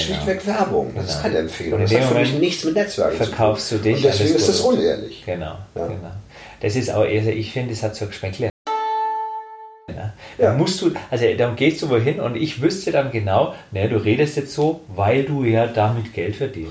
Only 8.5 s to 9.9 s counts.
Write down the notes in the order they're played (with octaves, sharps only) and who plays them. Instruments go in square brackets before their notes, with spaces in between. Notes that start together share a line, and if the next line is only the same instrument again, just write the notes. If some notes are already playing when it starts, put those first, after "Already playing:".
[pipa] A4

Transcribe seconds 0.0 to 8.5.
ist schlichtweg Werbung. Das genau. ist keine Empfehlung. Das hat für mich nichts mit Netzwerken verkaufst zu tun. Verkaufst du dich. Und deswegen ist das unehrlich. Genau. Ja. genau das ist auch, also ich finde, das hat so Geschmäckle.